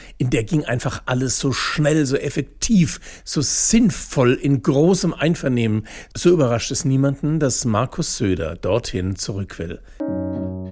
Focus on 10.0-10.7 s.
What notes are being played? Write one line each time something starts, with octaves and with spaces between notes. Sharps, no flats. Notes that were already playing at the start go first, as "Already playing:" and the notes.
Already playing: C#4 D#4
F#2
F#2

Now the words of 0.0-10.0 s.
In der ging einfach alles so schnell, so effektiv, so sinnvoll, in großem Einvernehmen. So überrascht es niemanden, dass Markus Söder dorthin zurück will.